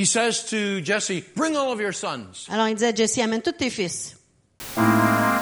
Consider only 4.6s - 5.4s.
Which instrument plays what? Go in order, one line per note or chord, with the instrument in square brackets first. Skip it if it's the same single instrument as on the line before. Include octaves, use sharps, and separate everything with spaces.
[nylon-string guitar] A2 D#4 E4 [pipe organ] G#3 A#3 C4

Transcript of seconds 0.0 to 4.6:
says to Jesse, bring all of your sons. Alors il dit à Jesse, amène tous tes fils.